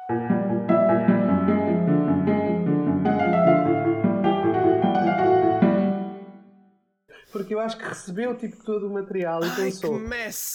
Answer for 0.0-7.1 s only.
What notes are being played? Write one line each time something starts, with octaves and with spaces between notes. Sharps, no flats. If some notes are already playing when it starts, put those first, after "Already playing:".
Already playing: F#5
A#2
G3
A#2
G3 E4 E5
A#2
G3
F#2
G#3
F3
D3
F#2
G#3
F3
D3
F#2
G#3 F#5
F5
F3
E5
D3 F4 F5
A2
A2
G3
E3 G4 G5
A2
F#4 F#5
A2
G3 G5
F#5
E3 F5
A2 F#4 F#5
A2
G3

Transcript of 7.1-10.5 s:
porque eu acho que recebeu tipo todo o material e Ai, que pensou, mess!